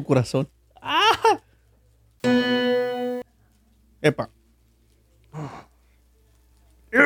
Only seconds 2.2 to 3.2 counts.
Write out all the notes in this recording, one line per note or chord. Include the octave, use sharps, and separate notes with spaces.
B3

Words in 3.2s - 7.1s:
Epa.